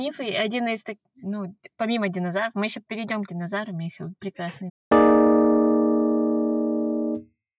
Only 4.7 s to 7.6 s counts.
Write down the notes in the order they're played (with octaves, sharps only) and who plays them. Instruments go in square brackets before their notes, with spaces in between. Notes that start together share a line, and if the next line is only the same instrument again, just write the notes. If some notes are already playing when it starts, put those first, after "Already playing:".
[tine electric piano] A#3 D#4 G#4 D5